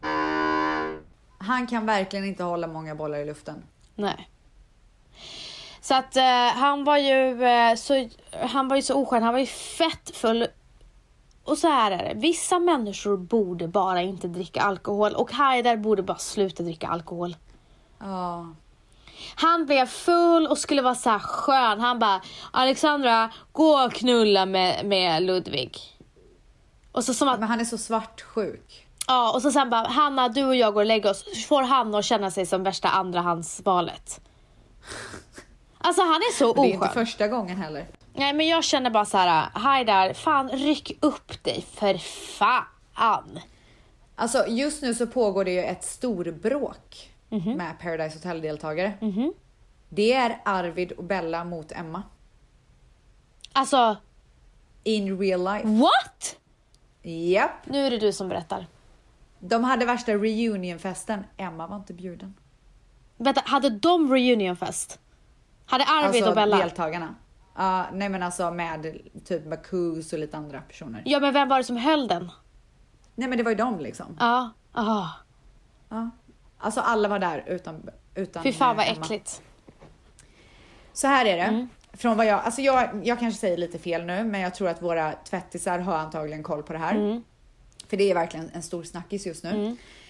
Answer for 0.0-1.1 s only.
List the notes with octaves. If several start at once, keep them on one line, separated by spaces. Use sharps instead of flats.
D#2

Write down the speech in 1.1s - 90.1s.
Han kan verkligen inte hålla många bollar i luften. Nej. Så att eh, han var ju eh, så, han var ju så oskön, han var ju fett full. Och så här är det, vissa människor borde bara inte dricka alkohol och Haidar borde bara sluta dricka alkohol. Ja. Han blev full och skulle vara så här skön. Han bara Alexandra, gå och knulla med, med Ludvig. Och så som att, Men han är så svartsjuk. Ja, och så sen bara Hanna, du och jag går och lägger oss. Får han att känna sig som värsta andrahandsvalet. Alltså han är så Och det är inte oskön. första gången heller. Nej men jag känner bara så här, Haidar, fan ryck upp dig för fan. Alltså just nu så pågår det ju ett storbråk med Paradise Hotel-deltagare. Mhm. Det är Arvid och Bella mot Emma. Alltså, In real life. what? Japp. Nu är det du som berättar. De hade värsta reunionfesten. Emma var inte bjuden. Vänta, hade de reunionfest? Hade Arvid alltså och Bella? deltagarna. Ja, nej men alltså med typ Marcus och lite andra personer. Ja men vem var det som höll den? Nej men det var ju de liksom. Ja, ah. Ja. Alltså alla var där utan, utan Fy fan vad eh, Emma. äckligt. Så här är det. Mm. Från vad jag, alltså jag, jag kanske säger lite fel nu, men jag tror att våra tvättisar har antagligen koll på det här. Mm. För det är verkligen en stor snackis just nu.